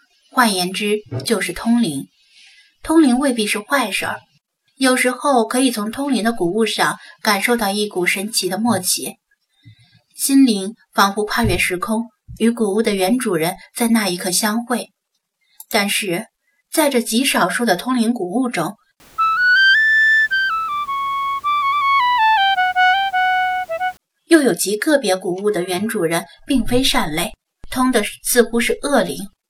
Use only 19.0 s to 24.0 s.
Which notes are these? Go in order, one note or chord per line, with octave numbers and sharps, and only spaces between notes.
E6
F#6
G6
A6
G6
E6
D6
C#6
D6
C#6
D6
C#6
B5
A5
G5
F#5
F#5
G5
F#5
E5
F#5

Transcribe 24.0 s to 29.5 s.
又有极个别古物的原主人并非善类，通的似乎是恶灵。